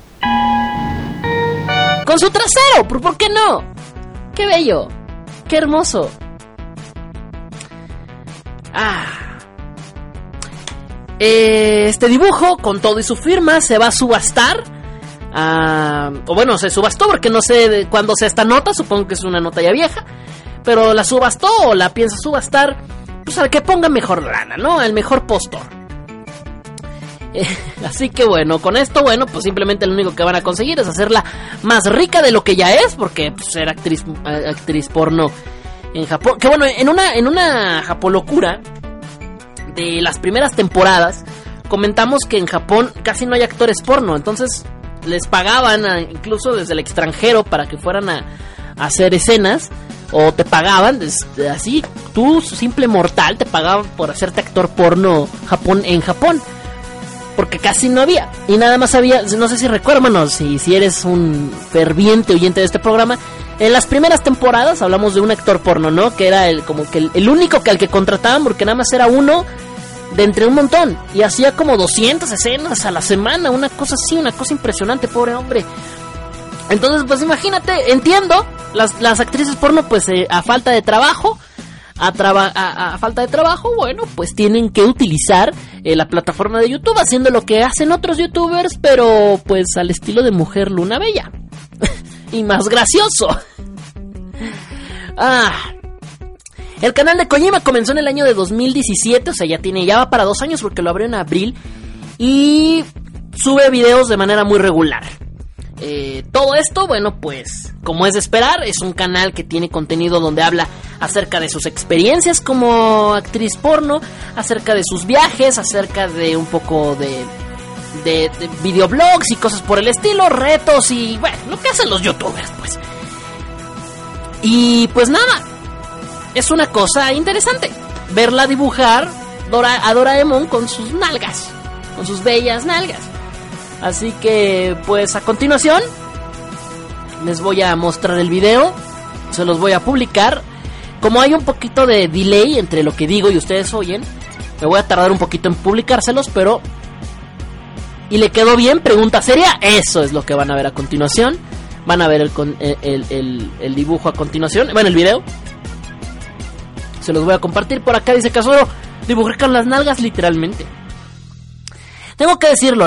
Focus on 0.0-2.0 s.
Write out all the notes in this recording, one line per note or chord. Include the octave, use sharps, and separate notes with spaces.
D1 A#3 G#5 B5
E1 F2 D3
G#2 D#3 F3 A#4
D5 F#5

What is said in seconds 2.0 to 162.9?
con su trasero, ¿por, qué no? ¡Qué bello! ¡Qué hermoso! Ah. Eh, este dibujo, con todo y su firma, se va a subastar. Ah, o bueno, se subastó porque no sé cuándo sea esta nota, supongo que es una nota ya vieja. Pero la subastó o la piensa subastar pues al que ponga mejor lana, ¿no? Al mejor postor. Eh, así que bueno, con esto, bueno, pues simplemente lo único que van a conseguir es hacerla más rica de lo que ya es, porque pues, ser actriz, eh, actriz porno en Japón. Que bueno, en una, en una Japolocura de las primeras temporadas, comentamos que en Japón casi no hay actores porno, entonces les pagaban incluso desde el extranjero para que fueran a, hacer escenas o te pagaban así tú simple mortal te pagaban por hacerte actor porno Japón en Japón porque casi no había y nada más había no sé si recuerdo si, si eres un ferviente oyente de este programa en las primeras temporadas hablamos de un actor porno no que era el como que el único que al que contrataban porque nada más era uno de entre un montón. Y hacía como 200 escenas a la semana, una cosa así, una cosa impresionante, pobre hombre. Entonces, pues imagínate, entiendo, las, las actrices porno, pues eh, a falta de trabajo, a, a, falta de trabajo, bueno, pues tienen que utilizar eh, la plataforma de YouTube haciendo lo que hacen otros youtubers, pero pues al estilo de Mujer Luna Bella. y más gracioso. ah, el canal de Kojima comenzó en el año de 2017, o sea, ya tiene, ya va para dos años porque lo abrió en abril. Y sube videos de manera muy regular. Eh, todo esto, bueno, pues, como es de esperar, es un canal que tiene contenido donde habla acerca de sus experiencias como actriz porno, acerca de sus viajes, acerca de un poco de, de, de videoblogs y cosas por el estilo, retos y, bueno, lo que hacen los youtubers, pues. Y pues nada, es una cosa interesante verla dibujar a Doraemon con sus nalgas, con sus bellas nalgas. Así que, pues a continuación, les voy a mostrar el video, se los voy a publicar. Como hay un poquito de delay entre lo que digo y ustedes oyen, me voy a tardar un poquito en publicárselos, pero... ¿Y le quedó bien? Pregunta seria. Eso es lo que van a ver a continuación. Van a ver el, el, el, el dibujo a continuación. Bueno, el video se los voy a compartir. Por acá dice Casoro, dibujé con las nalgas literalmente. Tengo que decirlo,